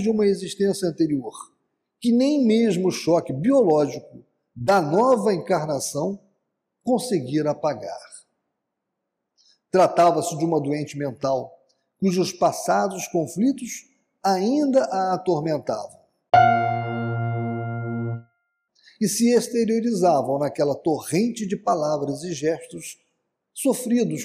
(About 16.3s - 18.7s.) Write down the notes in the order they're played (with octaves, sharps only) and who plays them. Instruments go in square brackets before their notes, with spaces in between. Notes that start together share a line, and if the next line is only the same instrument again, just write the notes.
[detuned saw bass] A#2 [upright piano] F5 [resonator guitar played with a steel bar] F#5